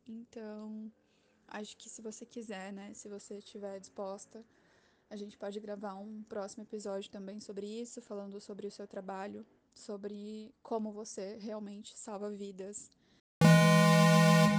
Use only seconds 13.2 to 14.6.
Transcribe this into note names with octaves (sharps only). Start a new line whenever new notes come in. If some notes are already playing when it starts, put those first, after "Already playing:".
E3 G#3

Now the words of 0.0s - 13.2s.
Então, acho que se você quiser, né, se você estiver disposta, a gente pode gravar um próximo episódio também sobre isso, falando sobre o seu trabalho, sobre como você realmente salva vidas